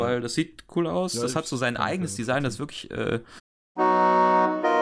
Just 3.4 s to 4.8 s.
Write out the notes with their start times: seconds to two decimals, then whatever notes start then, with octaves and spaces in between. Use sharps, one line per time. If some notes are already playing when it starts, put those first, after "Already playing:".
3.77 F#3 B3 D#4 F#4
4.62 B3 F4 A#4 D#5